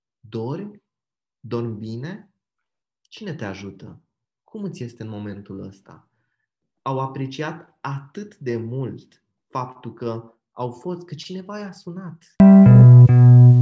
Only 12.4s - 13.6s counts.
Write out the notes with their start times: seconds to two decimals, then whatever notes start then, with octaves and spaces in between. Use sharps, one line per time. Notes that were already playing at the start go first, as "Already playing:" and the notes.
Already playing: G3 E5
12.66 B2
13.09 B2